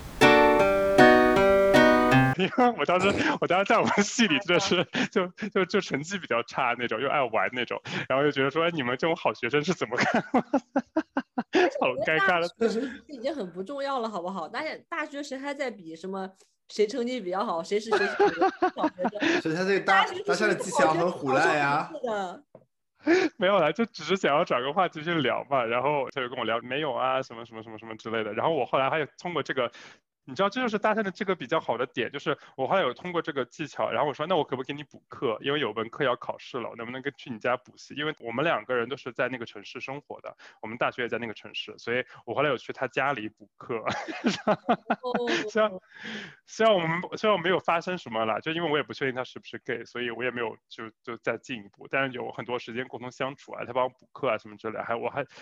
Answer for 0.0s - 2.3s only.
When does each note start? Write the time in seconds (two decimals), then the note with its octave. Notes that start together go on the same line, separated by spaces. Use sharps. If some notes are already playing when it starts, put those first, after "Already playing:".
0.21 A#3 D4 F#4 A4
0.59 G3
0.98 B3 D#4 F#4
1.36 G3
1.74 B3 D#4 F#4
2.11 C3